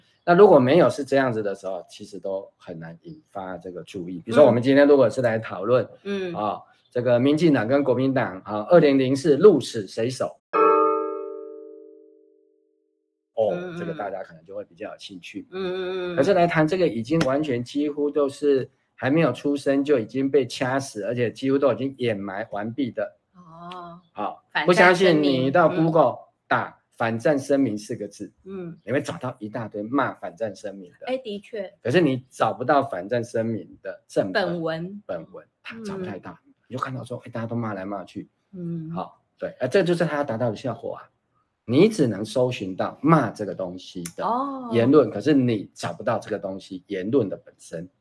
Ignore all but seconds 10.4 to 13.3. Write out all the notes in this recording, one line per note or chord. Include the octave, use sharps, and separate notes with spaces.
D#4 G4 A4 A#4 D5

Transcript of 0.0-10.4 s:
那如果没有是这样子的时候，其实都很难引发这个注意。比如说，我们今天如果是来讨论，嗯，啊、哦，这个民进党跟国民党啊，二零零四鹿死谁手？